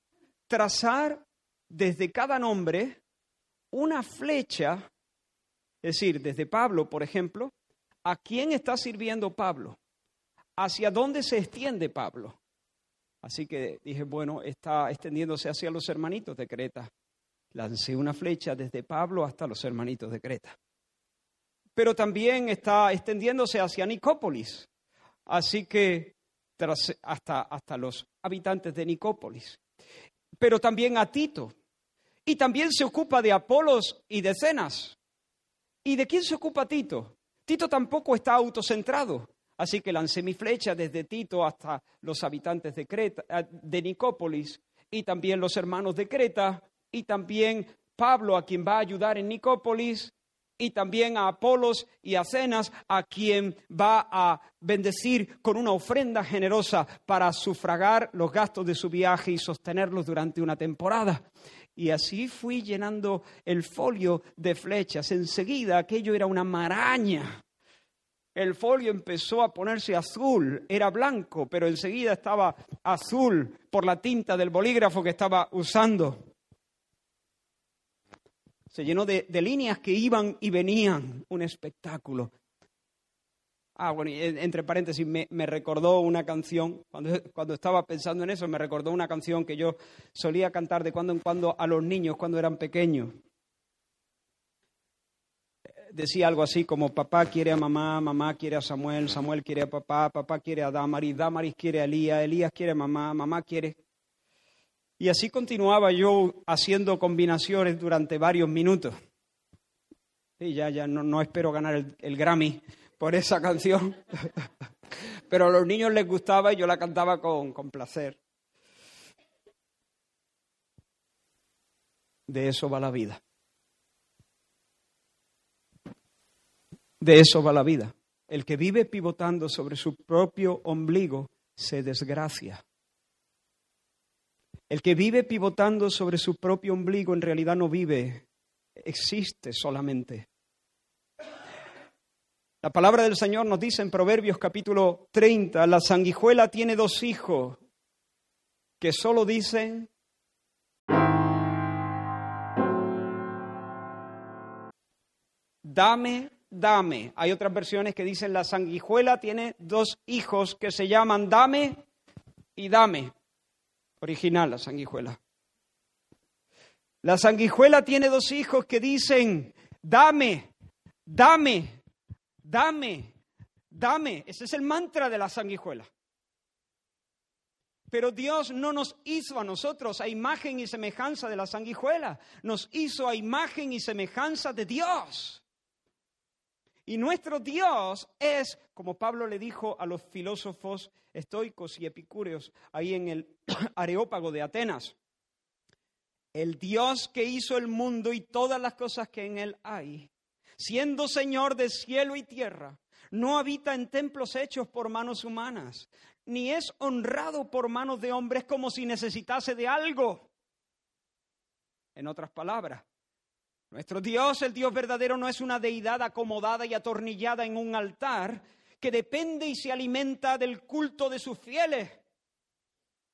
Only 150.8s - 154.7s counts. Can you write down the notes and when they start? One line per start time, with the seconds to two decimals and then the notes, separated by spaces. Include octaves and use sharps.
150.88 G#2 D#3 G#3 C4 E4
152.56 A2 F#3 C4